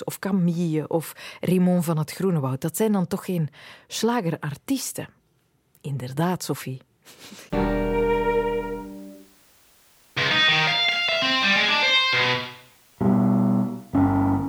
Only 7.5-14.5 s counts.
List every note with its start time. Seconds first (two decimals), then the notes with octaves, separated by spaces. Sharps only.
7.53 E1 G3 D4 F#4 A#4
10.18 C#2
10.31 D#4
10.49 D#3
10.68 F5
10.89 F5
11.09 E5
11.22 C4
11.43 G3
11.56 G#3
11.69 D4
11.83 C5
12.13 B2
13.01 B2 G3
13.93 G1 C#4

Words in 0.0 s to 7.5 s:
Of Camille of Raymond van het Groenewoud. Dat zijn dan toch geen slagerartiesten? Inderdaad, Sophie.